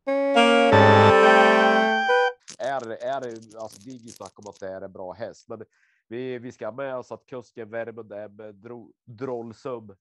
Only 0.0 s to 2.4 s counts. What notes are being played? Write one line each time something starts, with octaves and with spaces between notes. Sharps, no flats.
C#4
A#3
G#2 G3 C4 A4 A5
A3 G5
B4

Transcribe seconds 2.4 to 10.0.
Är, är det alltså, det är inget snack om att det är en bra häst, men vi, vi ska ha med oss att kusken Vermund M Drollsum.